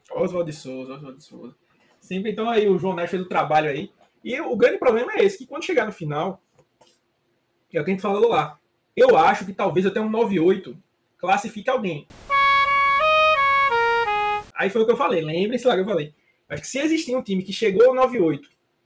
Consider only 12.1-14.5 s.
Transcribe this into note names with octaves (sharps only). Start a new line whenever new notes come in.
C#5
C#5
D#5
C#5
A#4
G#4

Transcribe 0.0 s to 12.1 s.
Oswald de Souza, Oswald de Souza. Sempre, então aí o João Neves fez o trabalho aí. E o grande problema é esse, que quando chegar no final, é o que a gente falou lá. Eu acho que talvez até um 9-8 classifique alguém.